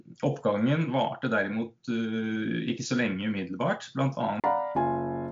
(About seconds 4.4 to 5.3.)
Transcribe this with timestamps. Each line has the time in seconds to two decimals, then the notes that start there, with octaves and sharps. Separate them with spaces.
4.44 D5 F5 F#5 A#5 B5
4.75 F#1 F4 G#5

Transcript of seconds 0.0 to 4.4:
oppgangen varte derimot eh, ikke så lenge umiddelbart, bl.a.